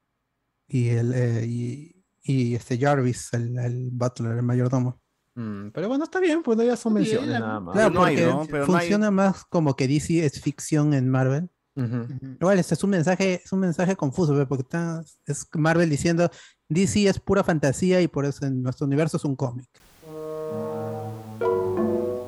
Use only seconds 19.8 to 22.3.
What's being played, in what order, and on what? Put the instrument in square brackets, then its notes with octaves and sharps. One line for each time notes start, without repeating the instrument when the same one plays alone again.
[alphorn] D#3
[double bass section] A2
[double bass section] G#1 G2 [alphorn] F#4 [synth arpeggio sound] A#4 E5 B5
[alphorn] B2 [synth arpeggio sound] A3 F4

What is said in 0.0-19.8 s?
y el eh, y, y este Jarvis, el, el butler, el mayordomo. Mm, pero bueno, está bien, pues no, ya son menciones nada más. Claro, no hay, porque ¿no? Pero no hay- funciona más como que DC es ficción en Marvel. Igual, este es un mensaje, es un mensaje confuso, ¿ve? porque está, es Marvel diciendo DC es pura fantasía y por eso en nuestro universo es un cómic.